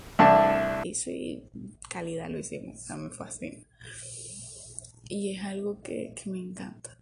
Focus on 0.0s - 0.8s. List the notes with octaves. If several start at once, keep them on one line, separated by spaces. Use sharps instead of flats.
C2 A3 D4 A5